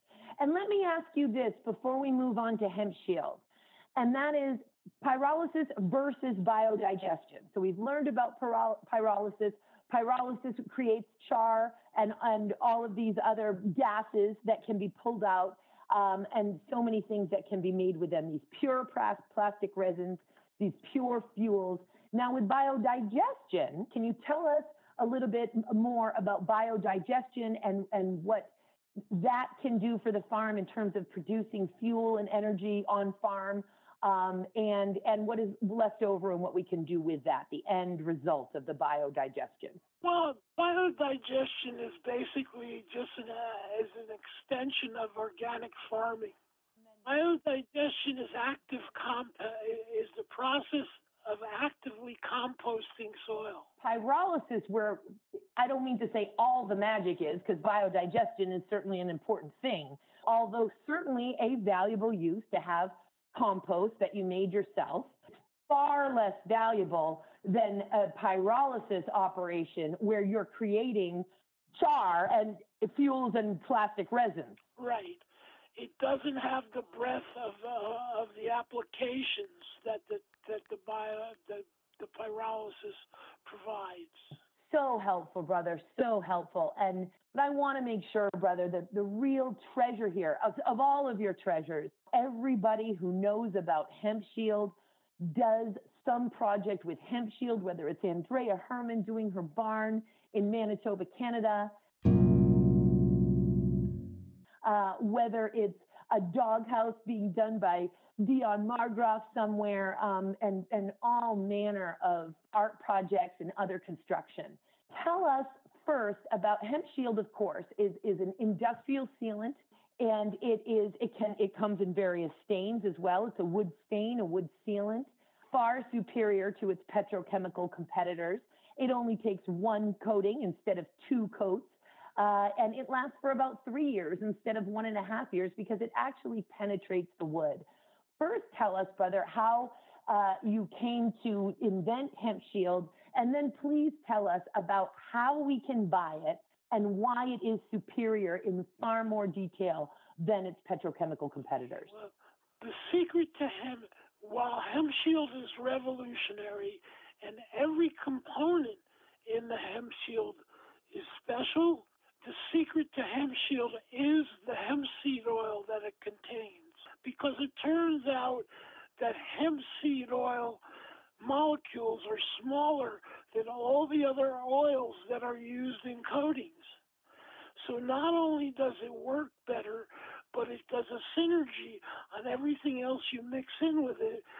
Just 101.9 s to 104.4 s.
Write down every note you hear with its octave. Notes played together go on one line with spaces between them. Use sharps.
C2 F#2 A#2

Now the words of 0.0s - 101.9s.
And let me ask you this before we move on to hemp shield, and that is pyrolysis versus biodigestion. So we've learned about pyrolysis. Pyrolysis creates char and, and all of these other gases that can be pulled out, um, and so many things that can be made with them. These pure plastic resins, these pure fuels. Now, with biodigestion, can you tell us a little bit more about biodigestion and, and what that can do for the farm in terms of producing fuel and energy on farm? Um, and and what is left over and what we can do with that, the end result of the biodigestion. Well, biodigestion is basically just an, uh, is an extension of organic farming. Biodigestion is active comp is the process of actively composting soil. Pyrolysis, where I don't mean to say all the magic is, because biodigestion is certainly an important thing, although certainly a valuable use to have compost that you made yourself, far less valuable than a pyrolysis operation where you're creating char and fuels and plastic resins. Right. It doesn't have the breadth of uh, of the applications that the that the bio the, the pyrolysis provides so helpful, brother, so helpful. And but I want to make sure, brother, that the real treasure here, of, of all of your treasures, everybody who knows about Hemp Shield does some project with Hemp Shield, whether it's Andrea Herman doing her barn in Manitoba, Canada,